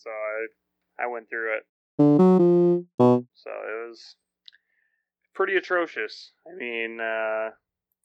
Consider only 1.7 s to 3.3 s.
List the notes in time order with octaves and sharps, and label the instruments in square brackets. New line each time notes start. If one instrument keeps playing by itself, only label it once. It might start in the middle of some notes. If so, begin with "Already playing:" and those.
[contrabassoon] D3
F#3
F3
B2